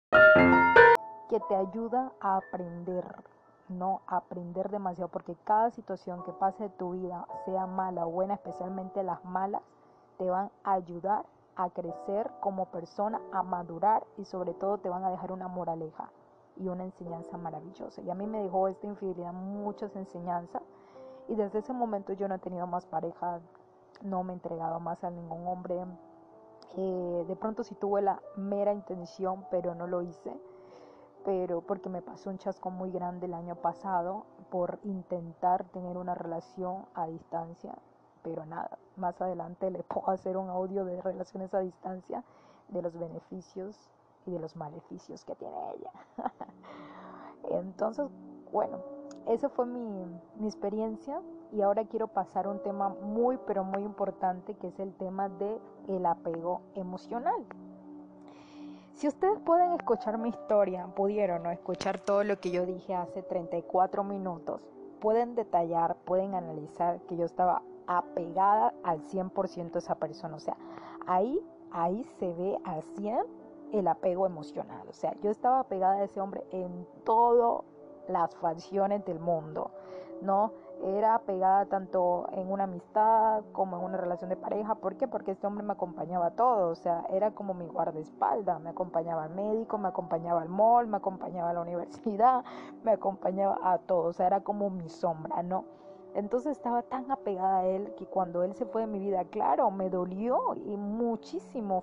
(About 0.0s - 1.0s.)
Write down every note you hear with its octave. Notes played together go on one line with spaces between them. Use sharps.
D#5 F6 A6
F2 C7
A#5
A#4 B4 F#6 G6 A6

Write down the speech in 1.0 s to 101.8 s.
que te ayuda a aprender, no aprender demasiado, porque cada situación que pase de tu vida, sea mala o buena, especialmente las malas, te van a ayudar a crecer como persona, a madurar y sobre todo te van a dejar una moraleja y una enseñanza maravillosa. Y a mí me dejó esta infidelidad muchas enseñanzas y desde ese momento yo no he tenido más pareja, no me he entregado más a ningún hombre. Eh, de pronto sí tuve la mera intención, pero no lo hice pero porque me pasó un chasco muy grande el año pasado por intentar tener una relación a distancia, pero nada, más adelante le puedo hacer un audio de relaciones a distancia, de los beneficios y de los maleficios que tiene ella. Entonces, bueno, esa fue mi, mi experiencia y ahora quiero pasar a un tema muy pero muy importante que es el tema de el apego emocional. Si ustedes pueden escuchar mi historia, pudieron ¿no? escuchar todo lo que yo dije hace 34 minutos, pueden detallar, pueden analizar que yo estaba apegada al 100% a esa persona. O sea, ahí, ahí se ve al 100 el apego emocional. O sea, yo estaba apegada a ese hombre en todas las facciones del mundo, ¿no? Era pegada tanto en una amistad como en una relación de pareja. ¿Por qué? Porque este hombre me acompañaba a todo, o sea, era como mi guardaespaldas, me acompañaba al médico, me acompañaba al mall, me acompañaba a la universidad, me acompañaba a todo, o sea, era como mi sombra, ¿no? Entonces estaba tan apegada a él que cuando él se fue de mi vida, claro, me dolió y muchísimo.